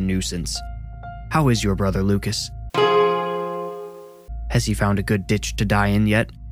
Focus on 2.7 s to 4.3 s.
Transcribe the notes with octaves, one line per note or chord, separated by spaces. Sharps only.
F3 G#4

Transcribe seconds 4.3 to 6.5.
Has he found a good ditch to die in yet?